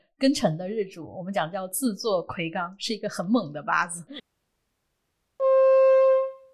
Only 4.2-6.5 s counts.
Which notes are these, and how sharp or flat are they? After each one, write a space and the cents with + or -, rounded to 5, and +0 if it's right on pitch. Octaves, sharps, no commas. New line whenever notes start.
C5 +20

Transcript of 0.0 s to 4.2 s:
庚辰的日主，我们讲叫自作魁罡，是一个很猛的八字，